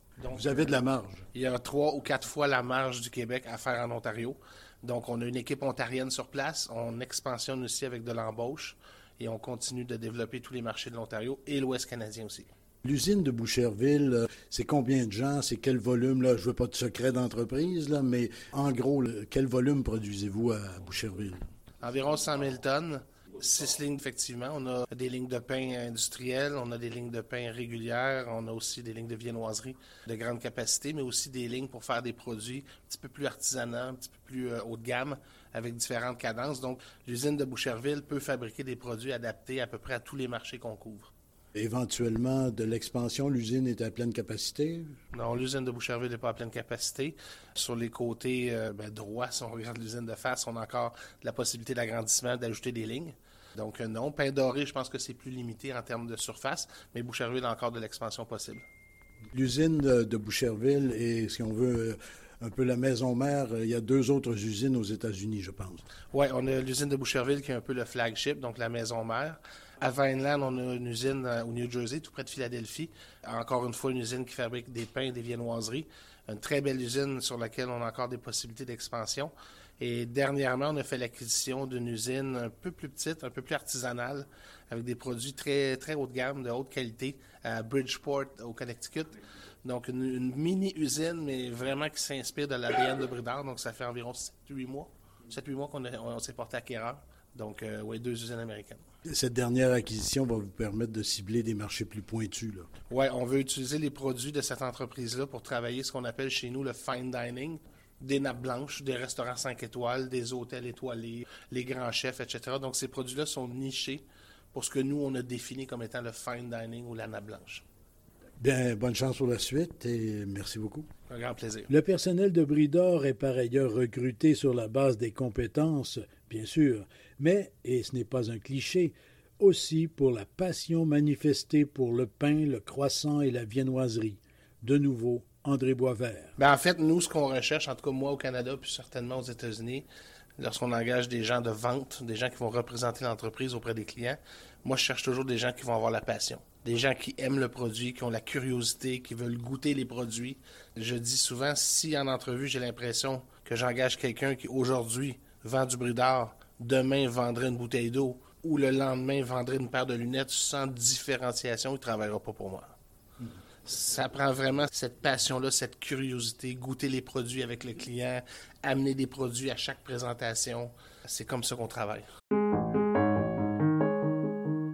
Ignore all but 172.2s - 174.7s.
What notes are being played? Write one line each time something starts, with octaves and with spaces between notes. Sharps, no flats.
G#3
A1
G#3
G#2 C#5
A1
G#2
D#3
G#3 C#5
D#3
G#3
D#3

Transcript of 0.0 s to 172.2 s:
Donc, Vous avez de la marge. Il y a trois ou quatre fois la marge du Québec à faire en Ontario. Donc, on a une équipe ontarienne sur place. On expansionne aussi avec de l'embauche et on continue de développer tous les marchés de l'Ontario et l'Ouest canadien aussi. L'usine de Boucherville, euh, c'est combien de gens, c'est quel volume là? Je veux pas de secret d'entreprise là, mais en gros, quel volume produisez-vous à Boucherville? Environ 100 000 tonnes. Six lignes, effectivement. On a des lignes de pain industrielles, on a des lignes de pain régulières, on a aussi des lignes de viennoiserie de grande capacité, mais aussi des lignes pour faire des produits un petit peu plus artisanaux, un petit peu plus euh, haut de gamme, avec différentes cadences. Donc, l'usine de Boucherville peut fabriquer des produits adaptés à peu près à tous les marchés qu'on couvre éventuellement de l'expansion. L'usine est à pleine capacité? Non, l'usine de Boucherville n'est pas à pleine capacité. Sur les côtés euh, ben, droits, si on regarde l'usine de face, on a encore la possibilité d'agrandissement, d'ajouter des lignes. Donc euh, non, pain doré, je pense que c'est plus limité en termes de surface, mais Boucherville a encore de l'expansion possible. L'usine de, Boucherville est, si on veut, un peu la maison mère. Il y a deux autres usines aux États-Unis, je pense. Oui, on a l'usine de Boucherville qui est un peu le flagship, donc la maison mère. À Vineland, on a une usine euh, au New Jersey, tout près de Philadelphie. Encore une fois, une usine qui fabrique des pains et des viennoiseries. Une très belle usine sur laquelle on a encore des possibilités d'expansion. Et dernièrement, on a fait l'acquisition d'une usine un peu plus petite, un peu plus artisanale, avec des produits très, très haut de gamme, de haute qualité, à Bridgeport, au Connecticut. Donc, une, mini-usine, mais vraiment qui s'inspire de l'ADN de Bridard. Donc, ça fait environ 7-8 mois. 7-8 mois qu'on s'est porté Kera. Donc, euh, oui, deux usines américaines. Cette dernière acquisition va vous permettre de cibler des marchés plus pointus. Oui, on veut utiliser les produits de cette entreprise-là pour travailler ce qu'on appelle chez nous le fine dining. Des nappes blanches, des restaurants 5 étoiles, des hôtels étoilés, les grands chefs, etc. Donc ces produits-là sont nichés pour ce que nous, on a défini comme étant le fine dining ou la nappe blanche. Bien, bonne chance pour la suite et merci beaucoup. Un grand plaisir. Le personnel de Bridor est par ailleurs recruté sur la base des compétences, bien sûr, mais, et ce n'est pas un cliché, aussi pour la passion manifestée pour le pain, le croissant et la viennoiserie. De nouveau, André Boisvert. Ben, en fait, nous, ce qu'on recherche, en tout cas moi au Canada, puis certainement aux États-Unis, lorsqu'on engage des gens de vente, des gens qui vont représenter l'entreprise auprès des clients, moi, je cherche toujours des gens qui vont avoir la passion. Des gens qui aiment le produit, qui ont la curiosité, qui veulent goûter les produits. Je dis souvent, si en entrevue, j'ai l'impression que j'engage quelqu'un qui aujourd'hui vend du bridard, demain vendrait une bouteille d'eau, ou le lendemain vendrait une paire de lunettes sans différenciation, il ne travaillera pas pour moi. Ça prend vraiment cette passion-là, cette curiosité, goûter les produits avec le client, amener des produits à chaque présentation. C'est comme ça qu'on travaille.